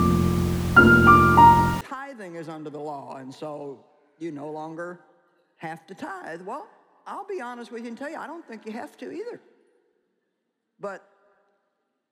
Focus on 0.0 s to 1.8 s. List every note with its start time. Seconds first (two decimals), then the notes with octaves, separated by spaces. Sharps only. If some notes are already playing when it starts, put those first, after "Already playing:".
Already playing: F1 F2 F3 A#3 D6
0.76 F1 F2 F3 A#3 F6
1.07 D6
1.37 A#5